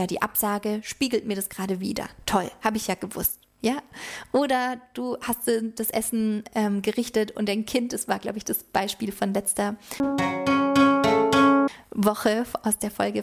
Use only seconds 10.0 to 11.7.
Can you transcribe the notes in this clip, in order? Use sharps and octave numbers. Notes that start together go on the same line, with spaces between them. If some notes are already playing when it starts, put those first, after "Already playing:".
Already playing: C#4
F#3
C#4
C#4
A3
C#4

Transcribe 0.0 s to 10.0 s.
ja die Absage, spiegelt mir das gerade wieder. Toll, habe ich ja gewusst. Ja, oder du hast das Essen ähm, gerichtet und dein Kind, das war, glaube ich, das Beispiel von letzter